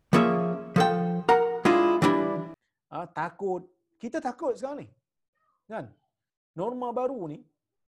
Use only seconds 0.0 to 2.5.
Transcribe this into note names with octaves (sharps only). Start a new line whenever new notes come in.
F3 A#3 C#4 G#4 E5
F3 A4 G5
A#4 F#5 A#5
G#3 D4 E4 F4 G#4
E3 G3 D4 E4